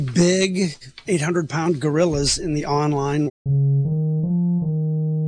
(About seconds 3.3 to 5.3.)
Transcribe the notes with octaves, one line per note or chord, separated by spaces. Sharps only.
C#3
D#3
F3
D#3